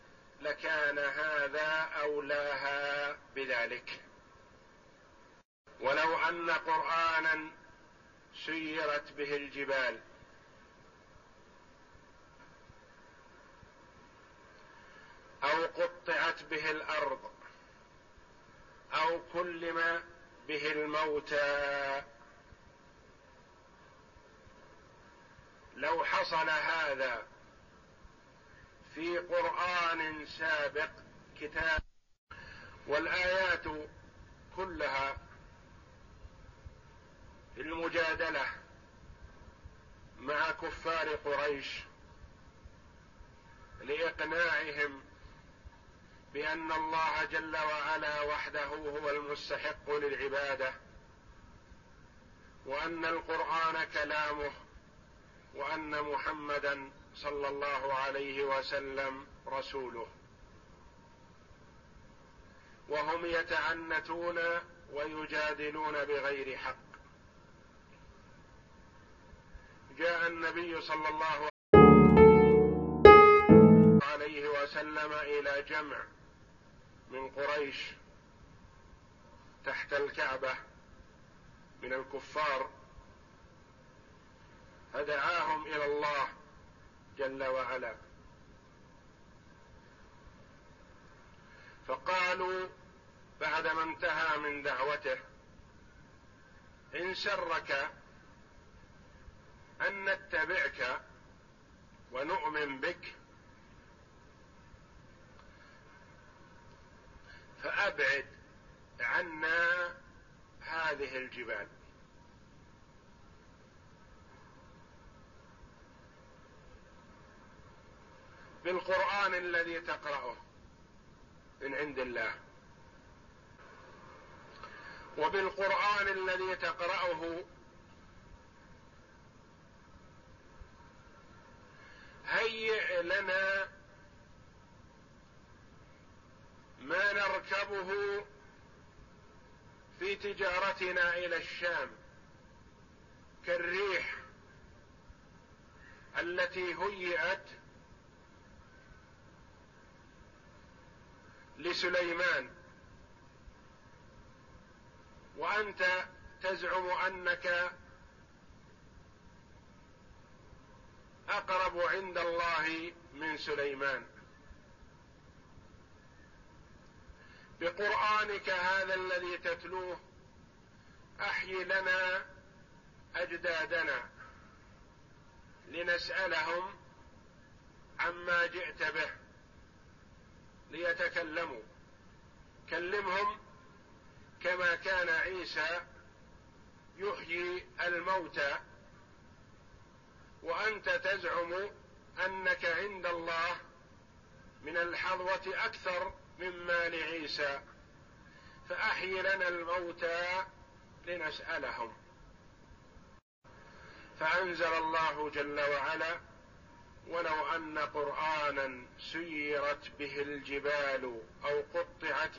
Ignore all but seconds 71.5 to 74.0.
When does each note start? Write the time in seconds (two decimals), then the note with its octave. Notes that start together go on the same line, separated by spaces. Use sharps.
71.73 D#2 D3 F#3 A3 G#4
72.17 A4
73.05 G#4
73.49 G#2 E3 A3 A4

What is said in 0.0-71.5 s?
لكان هذا أولاها بذلك. ولو أن قرآنا سيرت به الجبال. أو قطعت به الأرض. أو كلم به الموتى. لو حصل هذا في قرآن سابق كتاب والآيات كلها المجادلة مع كفار قريش لإقناعهم بأن الله جل وعلا وحده هو المستحق للعبادة وأن القرآن كلامه وأن محمدا صلى الله عليه وسلم رسوله. وهم يتعنتون ويجادلون بغير حق. جاء النبي صلى الله